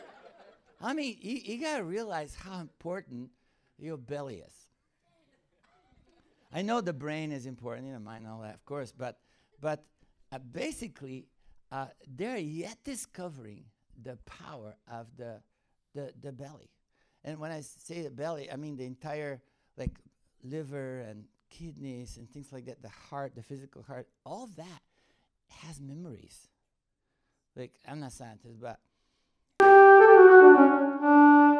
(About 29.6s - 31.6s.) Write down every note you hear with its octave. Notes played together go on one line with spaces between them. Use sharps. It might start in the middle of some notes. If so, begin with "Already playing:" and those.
Already playing: G4
A4
G4
F#4
F#4
D4
C#4
D4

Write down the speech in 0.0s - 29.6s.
I mean, you, you got to realize how important your belly is. I know the brain is important, you know, mind and all that, of course, but, but uh, basically, uh, they're yet discovering the power of the, the, the belly. And when I say the belly, I mean the entire, like, liver and kidneys and things like that, the heart, the physical heart, all that has memories. Like, I'm not scientist, but